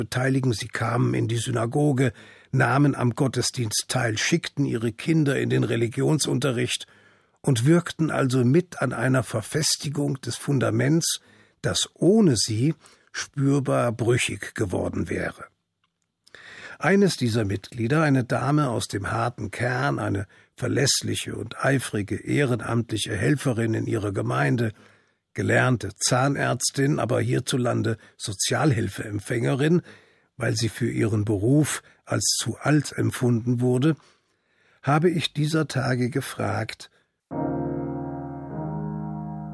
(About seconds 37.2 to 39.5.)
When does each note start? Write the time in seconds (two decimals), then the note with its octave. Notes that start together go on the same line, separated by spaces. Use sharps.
37.31 D#2 C#3 F3 A#3 D#4
38.50 D#2 D#3 G#3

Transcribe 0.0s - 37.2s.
beteiligen, sie kamen in die Synagoge, nahmen am Gottesdienst teil, schickten ihre Kinder in den Religionsunterricht und wirkten also mit an einer Verfestigung des Fundaments, das ohne sie spürbar brüchig geworden wäre. Eines dieser Mitglieder, eine Dame aus dem harten Kern, eine verlässliche und eifrige ehrenamtliche Helferin in ihrer Gemeinde, gelernte Zahnärztin, aber hierzulande Sozialhilfeempfängerin, weil sie für ihren Beruf als zu alt empfunden wurde, habe ich dieser Tage gefragt,